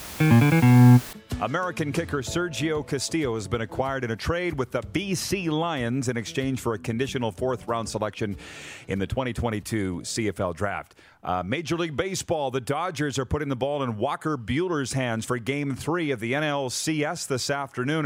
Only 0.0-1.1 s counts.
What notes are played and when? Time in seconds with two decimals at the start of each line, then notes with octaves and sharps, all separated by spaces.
0.20 D#3
0.31 A#2
0.41 D3
0.52 E3
0.62 B2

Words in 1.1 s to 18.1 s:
American kicker Sergio Castillo has been acquired in a trade with the BC Lions in exchange for a conditional fourth round selection in the 2022 CFL draft. Uh, Major League Baseball, the Dodgers are putting the ball in Walker Buehler's hands for game three of the NLCS this afternoon.